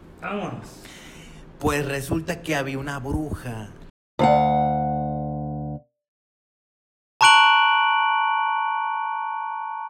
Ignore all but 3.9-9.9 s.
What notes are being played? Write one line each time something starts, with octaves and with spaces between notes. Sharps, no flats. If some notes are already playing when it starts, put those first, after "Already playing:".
D2 F5 F#5
A5 A#5 C#6 F#6 D7 F#7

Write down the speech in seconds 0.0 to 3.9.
Vámonos. pues resulta que había una bruja